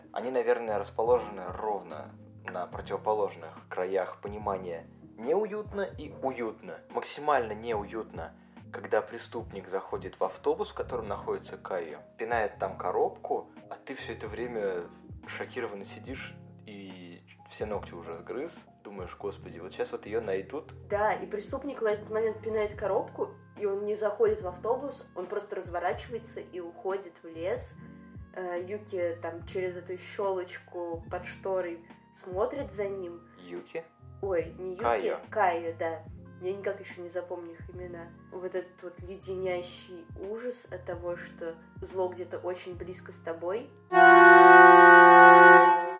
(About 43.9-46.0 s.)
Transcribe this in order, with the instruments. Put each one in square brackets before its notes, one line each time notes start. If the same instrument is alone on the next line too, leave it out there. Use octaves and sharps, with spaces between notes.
[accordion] F3 F#4